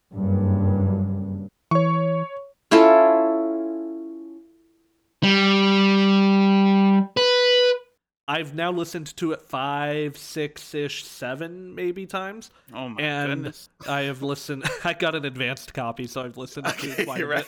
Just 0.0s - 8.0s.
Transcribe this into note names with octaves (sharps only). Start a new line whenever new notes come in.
F#1 G2
E3 C#5 C#6
C#4 E4 F4 A4
G3
B4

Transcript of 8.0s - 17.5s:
I've now listened to it five, six ish, seven maybe times. Oh my and goodness. I have listened. I got an advanced copy, so I've listened to it quite a right.